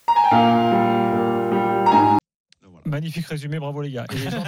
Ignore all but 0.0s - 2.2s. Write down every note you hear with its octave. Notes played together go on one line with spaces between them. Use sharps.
A#5
G#5
G5
A#2 F5
G3
A#2
G3
A#5
G#2 G#5